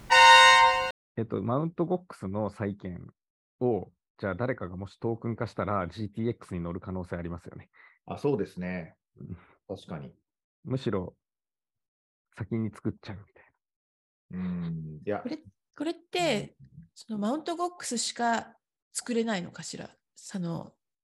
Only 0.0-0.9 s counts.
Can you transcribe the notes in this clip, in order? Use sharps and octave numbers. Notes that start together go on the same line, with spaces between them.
C5 F#5 A#5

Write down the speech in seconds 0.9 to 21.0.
えっと、マウントゴックスの債券 を、じゃあ誰かがもしトークン化したら GTX に乗る可能性ありますよね。あ、そうですねうん。確かに。むしろ先に作っちゃうみたいうん。いやこ、れ、これって、そのマウントボックスしか作れないのかしら？その